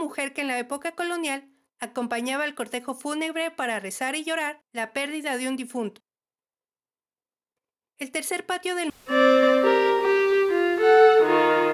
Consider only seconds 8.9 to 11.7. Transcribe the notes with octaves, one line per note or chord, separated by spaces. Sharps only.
C4 D5
G4 A#4
G4
F4
A4 F#5
D#3 F4